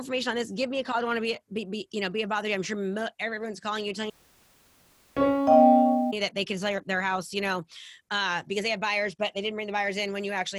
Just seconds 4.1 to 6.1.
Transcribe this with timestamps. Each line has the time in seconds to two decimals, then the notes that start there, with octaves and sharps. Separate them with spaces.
5.17 C#4
5.47 B3 D#5 G5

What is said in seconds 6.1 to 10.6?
you that they can sell their house, you know, uh, because they have buyers, but they didn't bring the buyers in when you actually